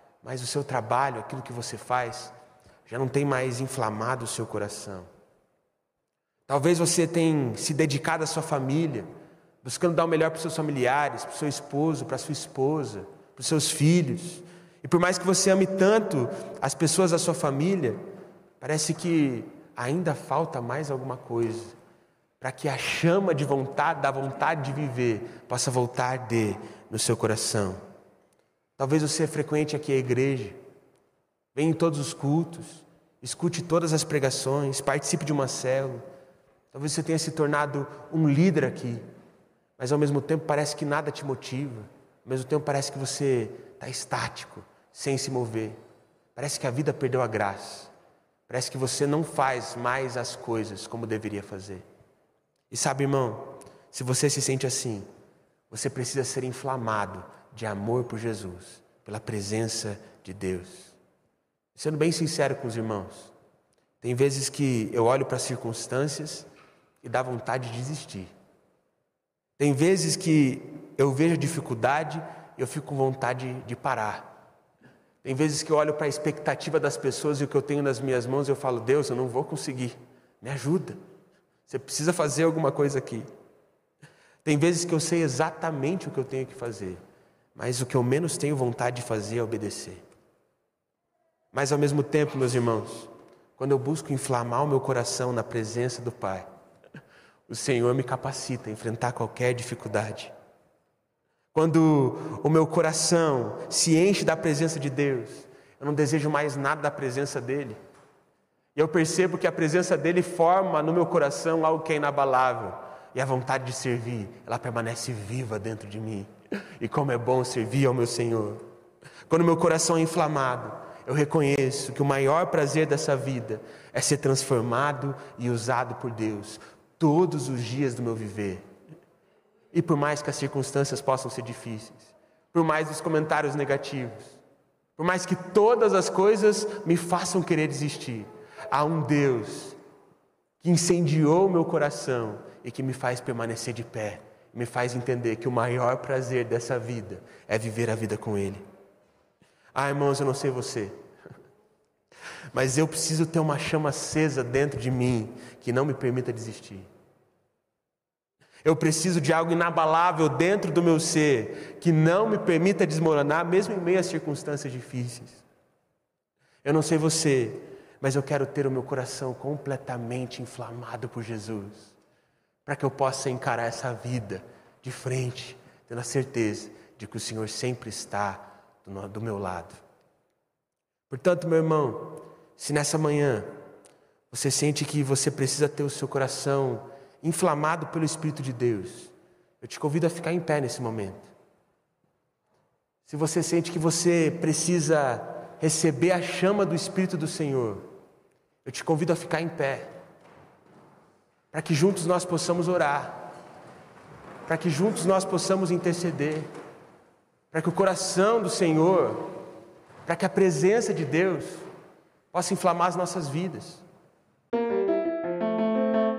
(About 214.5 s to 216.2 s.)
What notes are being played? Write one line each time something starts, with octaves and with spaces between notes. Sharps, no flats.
A#3
G3
E4
E4
F3
A3
A3
C4
A3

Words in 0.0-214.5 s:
mas o seu trabalho, aquilo que você faz, já não tem mais inflamado o seu coração. Talvez você tenha se dedicado à sua família, buscando dar o melhor para os seus familiares, para o seu esposo, para a sua esposa, para os seus filhos. E por mais que você ame tanto as pessoas da sua família, parece que ainda falta mais alguma coisa. para que a chama de vontade, da vontade de viver, possa voltar de no seu coração. Talvez você frequente aqui a igreja, venha em todos os cultos, escute todas as pregações, participe de uma célula. Talvez você tenha se tornado um líder aqui, mas ao mesmo tempo parece que nada te motiva, ao mesmo tempo parece que você está estático, sem se mover. Parece que a vida perdeu a graça. Parece que você não faz mais as coisas como deveria fazer. E sabe, irmão, se você se sente assim, você precisa ser inflamado de amor por Jesus, pela presença de Deus. Sendo bem sincero com os irmãos, tem vezes que eu olho para as circunstâncias e dá vontade de desistir. Tem vezes que eu vejo dificuldade e eu fico com vontade de parar. Tem vezes que eu olho para a expectativa das pessoas e o que eu tenho nas minhas mãos e eu falo, Deus, eu não vou conseguir, me ajuda. Você precisa fazer alguma coisa aqui. Tem vezes que eu sei exatamente o que eu tenho que fazer, mas o que eu menos tenho vontade de fazer é obedecer. Mas ao mesmo tempo, meus irmãos, quando eu busco inflamar o meu coração na presença do Pai, o Senhor me capacita a enfrentar qualquer dificuldade. Quando o meu coração se enche da presença de Deus, eu não desejo mais nada da presença dEle. E eu percebo que a presença dele forma no meu coração algo que é inabalável. E a vontade de servir, ela permanece viva dentro de mim. E como é bom servir ao meu Senhor. Quando meu coração é inflamado, eu reconheço que o maior prazer dessa vida é ser transformado e usado por Deus todos os dias do meu viver. E por mais que as circunstâncias possam ser difíceis, por mais os comentários negativos, por mais que todas as coisas me façam querer desistir, Há um Deus que incendiou meu coração e que me faz permanecer de pé, me faz entender que o maior prazer dessa vida é viver a vida com Ele. Ah, irmãos, eu não sei você, mas eu preciso ter uma chama acesa dentro de mim que não me permita desistir. Eu preciso de algo inabalável dentro do meu ser que não me permita desmoronar, mesmo em meio a circunstâncias difíceis. Eu não sei você, mas eu quero ter o meu coração completamente inflamado por Jesus, para que eu possa encarar essa vida de frente, tendo a certeza de que o Senhor sempre está do meu lado. Portanto, meu irmão, se nessa manhã você sente que você precisa ter o seu coração inflamado pelo Espírito de Deus, eu te convido a ficar em pé nesse momento. Se você sente que você precisa receber a chama do Espírito do Senhor, eu te convido a ficar em pé, para que juntos nós possamos orar, para que juntos nós possamos interceder, para que o coração do Senhor, para que a presença de Deus possa inflamar as nossas vidas.